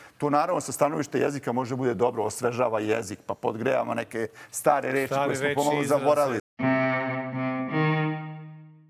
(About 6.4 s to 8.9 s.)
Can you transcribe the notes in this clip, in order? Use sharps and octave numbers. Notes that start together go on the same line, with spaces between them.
C3
C3
D#3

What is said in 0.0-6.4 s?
To naravno sa stanovište jezika može bude dobro, osvežava jezik, pa podgrejamo neke stare reči stare koje smo pomalo zaboravili.